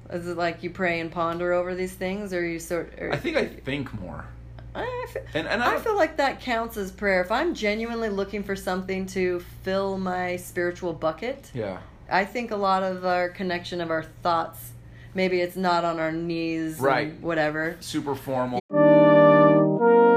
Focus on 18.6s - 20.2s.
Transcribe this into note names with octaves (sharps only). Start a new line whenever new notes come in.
D#3 G3 A#3 D4 D#4 D5
F#3 A#3 C4 D#4 A#4